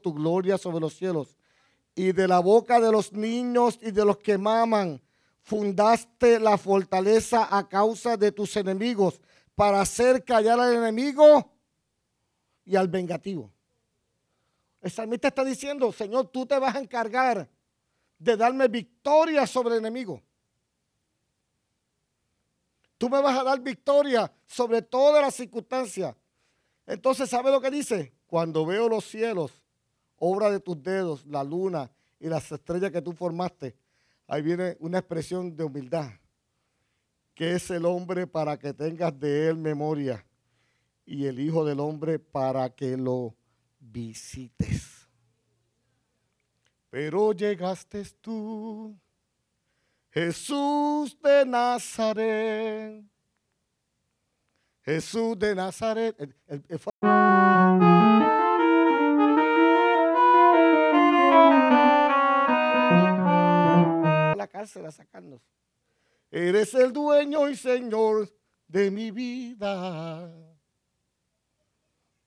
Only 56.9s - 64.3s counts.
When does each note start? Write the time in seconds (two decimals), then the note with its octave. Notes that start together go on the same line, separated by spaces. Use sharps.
57.03 G#3 F#4
57.29 G3
57.55 F#3
57.80 F3 G#4
58.00 A3
58.19 D#4 A4
58.39 F4
58.59 E4 A#4
58.85 A#4
58.90 C#4
58.98 D4
59.18 G#4
59.27 A4
59.37 D#4 A#4
59.56 E4
59.75 F4
59.95 E4
60.14 F4 B4
60.34 F4
60.53 E4 A#4
60.73 D#4
60.92 D4 F4
61.12 F4
61.19 C#4
61.31 E4
61.44 C#4
61.50 D#4
61.57 C4
61.70 B3 D4
61.83 C4
62.09 C#4
62.47 B3 D#4
62.74 B3
62.90 F3
62.99 F#3
63.18 F#3
63.26 F3 D4
63.64 E3
63.73 F3
63.81 E3
64.03 D#3 D#4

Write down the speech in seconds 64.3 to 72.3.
a la cárcel a sacarnos. Eres el dueño y Señor de mi vida.